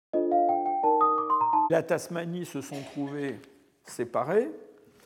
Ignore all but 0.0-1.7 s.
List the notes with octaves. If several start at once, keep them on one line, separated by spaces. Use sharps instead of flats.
D4 F4 A4 C5 D#5
F5
G5
G5
D#4 A#4 D5 A5
D#6
D6
C6
A#5
D#4 A5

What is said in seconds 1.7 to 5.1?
la Tasmanie se sont trouvées séparées.